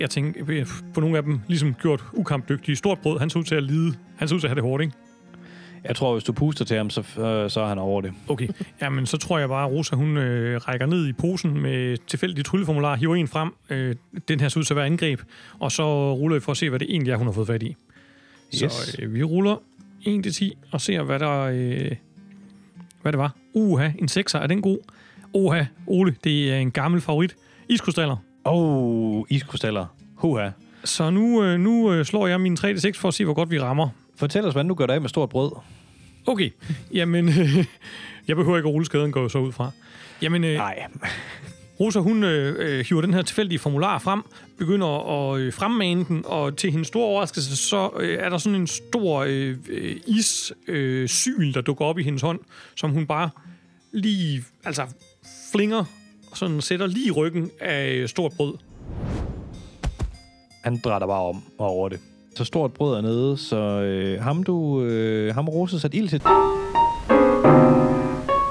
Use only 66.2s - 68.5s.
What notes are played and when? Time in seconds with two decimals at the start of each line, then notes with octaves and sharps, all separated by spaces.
66.25 G4 A5 A#5 E6
66.75 A#5
67.09 B3 C#4 D4 G#4 C5 C#5
67.44 B2 D3 D#3 C4 F4
68.29 C#5